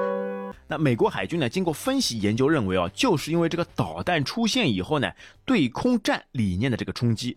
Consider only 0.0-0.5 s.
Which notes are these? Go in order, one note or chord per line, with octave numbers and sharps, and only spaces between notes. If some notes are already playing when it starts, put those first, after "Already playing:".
Already playing: G3 B4 C#5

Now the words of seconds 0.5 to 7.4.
那美国海军呢？经过分析研究，认为啊，就是因为这个导弹出现以后呢，对空战理念的这个冲击。